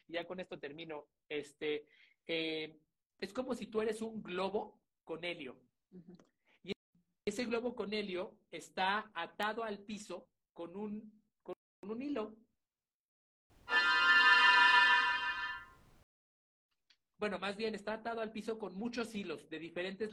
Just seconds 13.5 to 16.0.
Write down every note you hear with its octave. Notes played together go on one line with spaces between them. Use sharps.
B5 C6 D#6 F6 G6 A6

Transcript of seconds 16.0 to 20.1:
Bueno, más bien está atado al piso con muchos hilos de diferentes